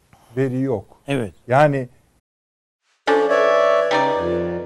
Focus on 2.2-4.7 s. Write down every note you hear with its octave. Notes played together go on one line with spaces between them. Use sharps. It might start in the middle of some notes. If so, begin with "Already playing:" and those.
F3 C#4 D4 A4
B4 C#5 D5 E5
C#3 G3 D#4 D5
F2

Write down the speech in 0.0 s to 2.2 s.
Veri yok. Evet. Yani